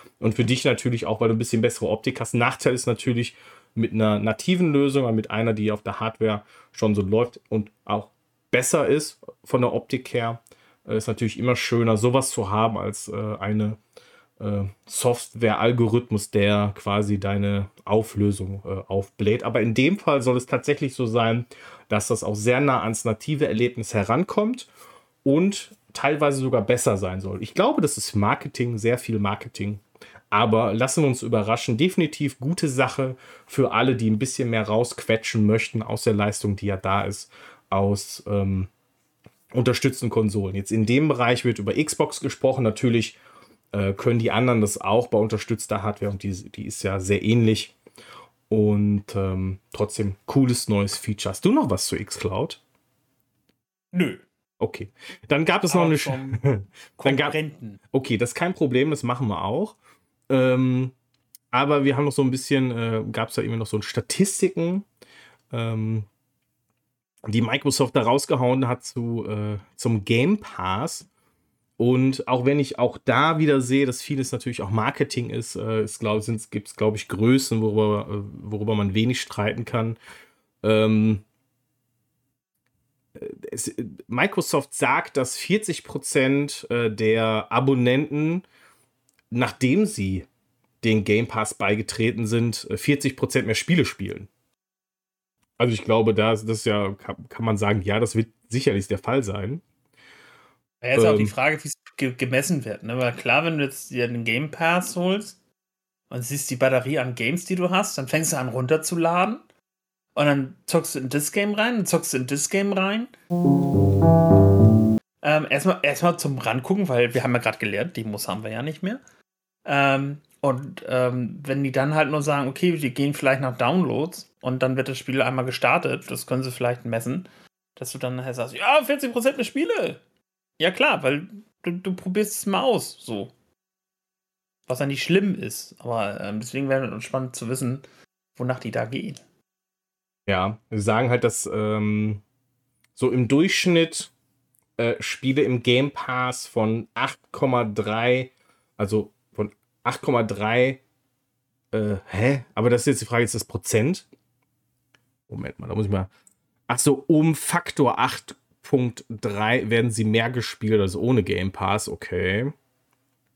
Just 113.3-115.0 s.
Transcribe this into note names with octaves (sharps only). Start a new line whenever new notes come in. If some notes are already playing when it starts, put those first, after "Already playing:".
Already playing: F3
C#3
G2
E3
G2
A2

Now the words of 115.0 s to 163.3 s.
Ähm, erstmal, erstmal zum Rangucken, weil wir haben ja gerade gelernt, die muss haben wir ja nicht mehr. Ähm, und ähm, wenn die dann halt nur sagen, okay, die gehen vielleicht nach Downloads und dann wird das Spiel einmal gestartet, das können sie vielleicht messen, dass du dann nachher sagst, ja, 40% der Spiele. Ja klar, weil du, du probierst es mal aus, so. Was ja nicht schlimm ist, aber ähm, deswegen wäre es spannend zu wissen, wonach die da gehen. Ja, wir sagen halt, dass ähm, so im Durchschnitt äh, Spiele im Game Pass von 8,3, also 8,3. Äh, hä? Aber das ist jetzt die Frage, ist das Prozent? Moment mal, da muss ich mal. Ach so, um Faktor 8.3 werden sie mehr gespielt als ohne Game Pass, okay.